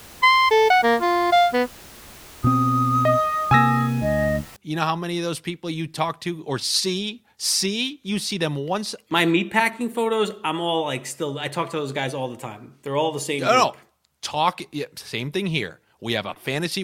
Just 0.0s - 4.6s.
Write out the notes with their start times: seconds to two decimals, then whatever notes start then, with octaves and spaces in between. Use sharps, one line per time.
0.22 C6
0.51 A4
0.70 F#5
0.83 A#3
1.01 F4
1.32 F5
1.53 B3
2.44 B2 C4 D#6
3.05 D#5
3.51 C3 A#3 G#5 E6 A#6
4.02 D2 D#5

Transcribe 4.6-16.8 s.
You know how many of those people you talk to or see? See, you see them once. My meat packing photos, I'm all like, still. I talk to those guys all the time. They're all the same. No, no. talk. Yeah, same thing here. We have a fantasy.